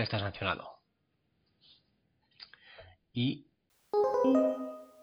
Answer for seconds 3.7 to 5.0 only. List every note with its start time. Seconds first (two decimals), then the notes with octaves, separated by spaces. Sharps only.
3.94 G#4
4.04 C5
4.14 B4
4.24 C4
4.35 D#5